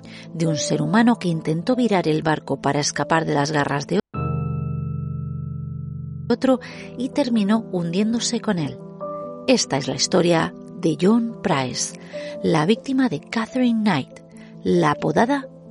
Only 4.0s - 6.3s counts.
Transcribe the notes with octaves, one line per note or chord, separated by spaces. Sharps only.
F2 C3 D#3 G#3 E6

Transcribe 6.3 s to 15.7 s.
otro y terminó hundiéndose con él. Esta es la historia de John Price, la víctima de Catherine Knight, la apodada